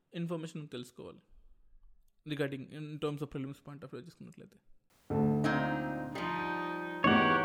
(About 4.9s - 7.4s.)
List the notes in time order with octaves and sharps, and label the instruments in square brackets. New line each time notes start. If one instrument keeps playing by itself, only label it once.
[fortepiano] D2 A4
[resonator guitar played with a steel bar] A#2 C4 D#4
[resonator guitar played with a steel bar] F3 G3 [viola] D#4
[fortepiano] E2 E3 D#4 [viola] G4 A#4 [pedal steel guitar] C#5 F#5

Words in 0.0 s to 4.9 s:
ఇన్ఫర్మేషన్ తెలుసుకోవాలి. Regarding in terms of prelims point of view చూసుకున్నట్లయితే.